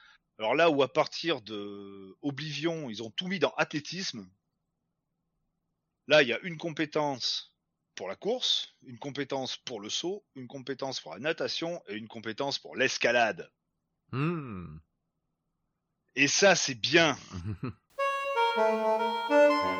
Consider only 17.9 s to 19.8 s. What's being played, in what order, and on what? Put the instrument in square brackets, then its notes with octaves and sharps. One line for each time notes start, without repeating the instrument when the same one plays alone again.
[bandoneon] C#5
A#4
A3
A3
A#4
D4
C6
F#2